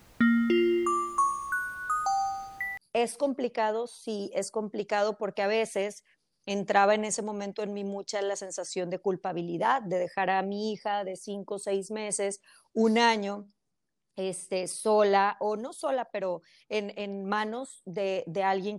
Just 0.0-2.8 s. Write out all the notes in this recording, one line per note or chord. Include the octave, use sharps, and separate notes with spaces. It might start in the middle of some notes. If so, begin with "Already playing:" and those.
A#3
F4
D6
C#6
F#6
D#6
G5
B6